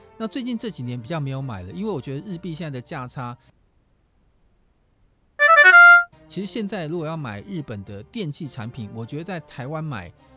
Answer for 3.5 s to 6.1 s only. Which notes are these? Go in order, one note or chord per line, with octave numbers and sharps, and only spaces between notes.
D5
E5
D5
F#4
F5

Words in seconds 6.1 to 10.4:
其实现在如果要买日本的电器产品，我觉得在台湾买